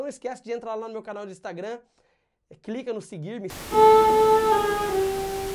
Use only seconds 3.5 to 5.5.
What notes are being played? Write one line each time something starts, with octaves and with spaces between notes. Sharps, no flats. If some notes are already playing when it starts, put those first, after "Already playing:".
A4
A4
G#4
G4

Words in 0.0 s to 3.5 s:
não esquece de entrar lá no meu canal do Instagram, clica no seguir, me